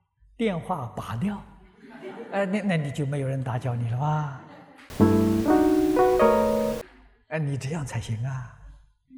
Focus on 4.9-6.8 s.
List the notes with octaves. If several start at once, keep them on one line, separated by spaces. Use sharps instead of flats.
G2 A3 E4
D4 D#4 F#4
F#4 B4
A3 A#4 B4 C#5 D#5